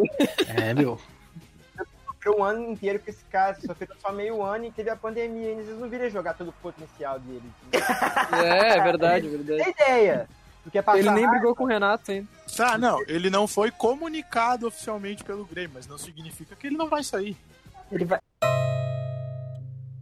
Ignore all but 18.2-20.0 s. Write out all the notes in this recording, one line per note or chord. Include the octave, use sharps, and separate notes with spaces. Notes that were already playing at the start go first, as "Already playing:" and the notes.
G#2 C3 D#5 E5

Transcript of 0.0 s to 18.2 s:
É, meu. Sofreu um ano inteiro com esse cara, sofreu só meio ano e teve a pandemia, e vocês não viram jogar todo o potencial dele. É, é verdade, é verdade. Tem ideia é Ele nem brigou com o Renato ainda. Tá, não, ele não foi comunicado oficialmente pelo Grêmio, mas não significa que ele não vai sair. Ele vai.